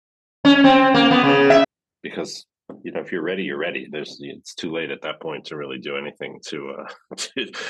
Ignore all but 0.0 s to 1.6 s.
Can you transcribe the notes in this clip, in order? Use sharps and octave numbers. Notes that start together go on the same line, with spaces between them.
C#4
C4
A#3
B3
C#3
E5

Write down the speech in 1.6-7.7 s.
because you know, if you're ready, you're ready. There's it's too late at that point to really do anything to, uh, to